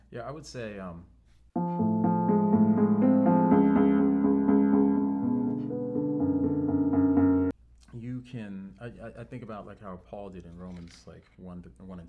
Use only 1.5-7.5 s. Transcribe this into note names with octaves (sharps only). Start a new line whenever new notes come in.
F3
A2
F3
G#3
A2
G#3
C4
F3
C#2
C#2
C#2
C#2
C#2
C#2
C#2
B2
D3
B3
D3
F#2
D3
F#2
F#2
F#2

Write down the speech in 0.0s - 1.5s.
Yeah, I would say um,